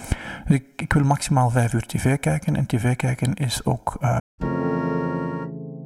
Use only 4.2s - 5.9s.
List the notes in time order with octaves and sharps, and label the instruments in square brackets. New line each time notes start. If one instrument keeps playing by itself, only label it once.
[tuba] F2 [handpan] C#3 A3 C4 [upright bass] E3 [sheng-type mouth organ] C#4 A#4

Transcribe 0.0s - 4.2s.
Dus ik, ik, wil maximaal vijf uur tv kijken en tv kijken is ook uh,